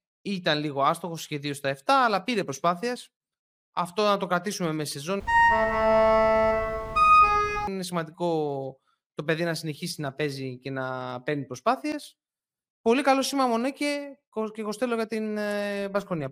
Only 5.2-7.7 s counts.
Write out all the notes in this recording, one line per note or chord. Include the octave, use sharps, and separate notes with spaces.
A#5
A3
A3
D#6
G#4